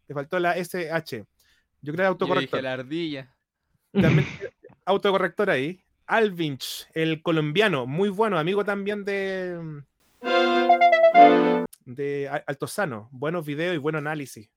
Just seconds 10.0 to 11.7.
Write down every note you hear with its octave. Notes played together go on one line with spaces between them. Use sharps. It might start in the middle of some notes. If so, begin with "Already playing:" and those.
B3 F4 C5 F5
F5
F5
E5
E5
F3 B3 D4 A4 F5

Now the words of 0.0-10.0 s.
Le faltó la SH. Yo creo que Yo dije autocorrector. la ardilla. También autocorrector ahí. Alvinch, el colombiano, muy bueno, amigo también de,